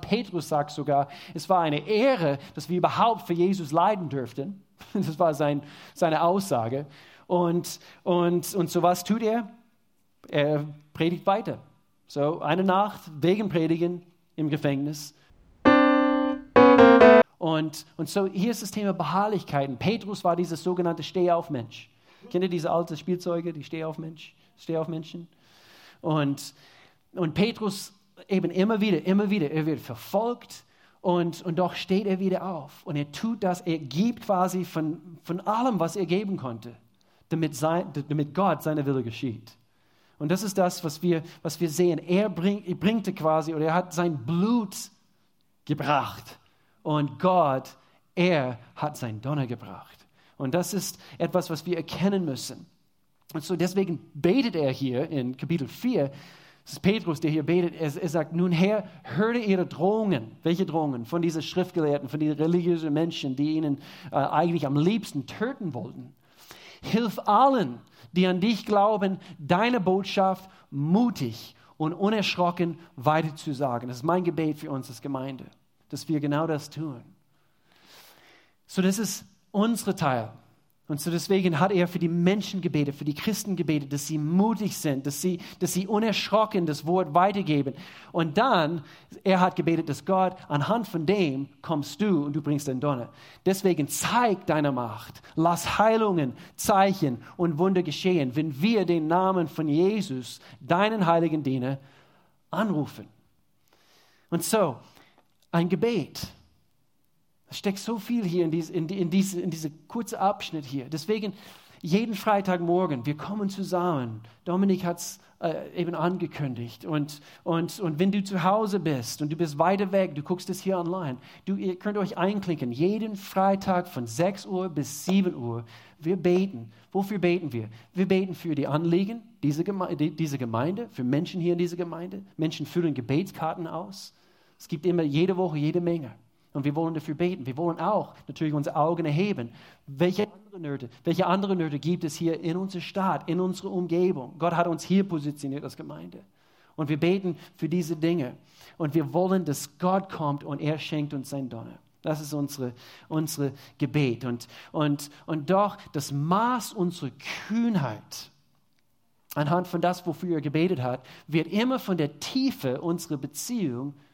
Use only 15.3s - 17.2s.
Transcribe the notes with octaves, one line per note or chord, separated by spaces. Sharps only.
C4 D4
B3 C#4
A#3 C4
A3 B3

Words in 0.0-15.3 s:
Petrus sagt sogar, es war eine Ehre, dass wir überhaupt für Jesus leiden dürften. Das war sein, seine Aussage. Und, und, und so was tut er? Er predigt weiter. So eine Nacht wegen Predigen im Gefängnis.